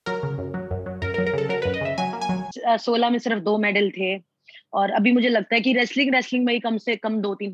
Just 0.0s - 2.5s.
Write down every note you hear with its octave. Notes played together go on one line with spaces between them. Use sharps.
F#3 A#4
C#3
F#2
F#3
F#2
F#3
F#2 A#4
A#4
F#3
A#4
C#3 A4
F#3 A#4
B4
F#2
D#5
C#3 E5
F#3 G#5
A#3
G#5
F#3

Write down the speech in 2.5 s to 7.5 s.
सोलह में सिर्फ़ दो मेडल थे और अभी मुझे लगता है कि रेसलिंग रेसलिंग में ही कम से कम दो तीन